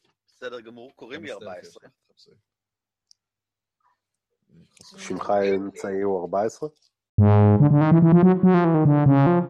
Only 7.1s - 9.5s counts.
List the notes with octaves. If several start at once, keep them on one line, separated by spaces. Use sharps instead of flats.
G#2
D3
D3
D#3
E3
E3
F3
F#3
F#3
F3
E3
D#3
D3
C#3
F3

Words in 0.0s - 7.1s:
בסדר גמור, קוראים לי כמה סטלף 14. יש לך? תחפשי. חסר. שמך האמצעי הוא 14?